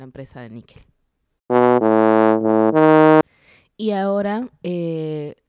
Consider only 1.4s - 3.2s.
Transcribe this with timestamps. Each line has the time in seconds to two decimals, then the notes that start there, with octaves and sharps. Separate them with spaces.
1.49 B2
1.81 A2
2.42 A2
2.73 D#3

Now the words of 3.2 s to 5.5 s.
Y ahora, eh,